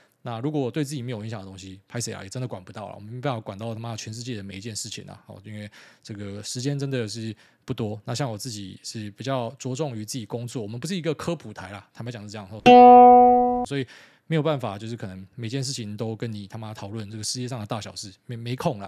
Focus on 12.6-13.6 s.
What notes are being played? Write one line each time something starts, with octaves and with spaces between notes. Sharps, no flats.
B3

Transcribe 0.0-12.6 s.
那如果对自己没有影响的东西，拍谁啊？也真的管不到了。我们没办法管到他妈全世界的每一件事情啊。好，因为这个时间真的是不多。那像我自己是比较着重于自己工作，我们不是一个科普台啦，坦白讲是这样。